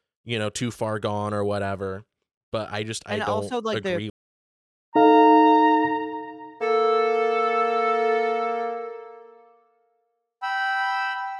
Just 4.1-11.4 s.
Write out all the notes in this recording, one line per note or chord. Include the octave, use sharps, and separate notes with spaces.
D#4 A4 F5 A#5
A#3 A4
G5 B5 E6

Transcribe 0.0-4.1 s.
you know too far gone or whatever. But I just I And don't also, like, agree